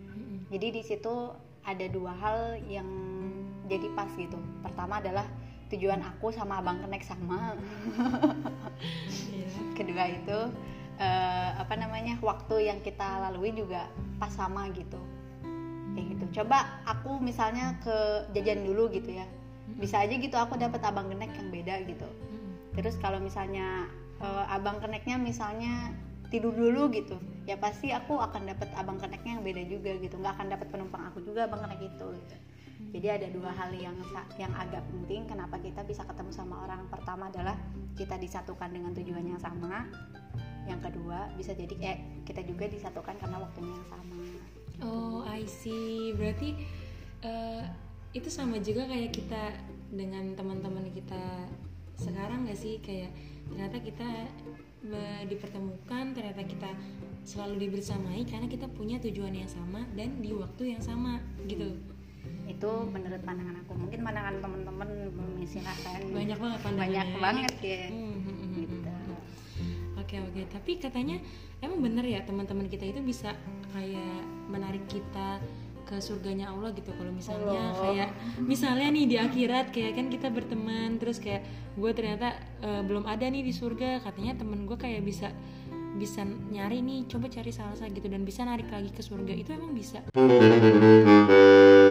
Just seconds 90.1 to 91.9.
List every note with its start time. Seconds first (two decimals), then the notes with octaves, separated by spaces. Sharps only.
90.16 C3
90.28 B2
90.39 A2
90.50 A#2
90.60 A2
90.70 G#2
90.79 A2
91.04 G#2
91.27 G2